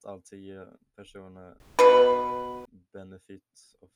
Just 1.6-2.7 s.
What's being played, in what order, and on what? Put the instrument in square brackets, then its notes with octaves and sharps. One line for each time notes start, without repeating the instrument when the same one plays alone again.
[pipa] B2 B4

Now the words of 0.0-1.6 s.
alltid ge personer